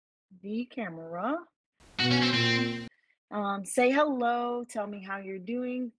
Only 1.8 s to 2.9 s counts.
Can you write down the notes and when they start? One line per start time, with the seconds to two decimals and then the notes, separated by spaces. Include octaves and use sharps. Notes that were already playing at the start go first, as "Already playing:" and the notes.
2.00 B2 F#4
2.11 C#4
2.23 C4
2.34 A#2 C4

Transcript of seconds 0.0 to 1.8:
the camera.